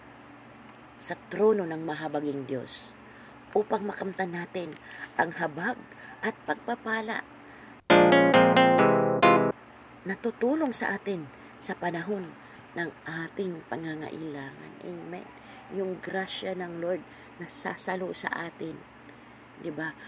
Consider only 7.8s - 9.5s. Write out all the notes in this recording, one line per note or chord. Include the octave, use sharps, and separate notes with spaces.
A#2 F3 G#3 D4
C#4
A#2 F3 G#3 C4
C4
C3 E3 G#3
C3 E3 G#3 F4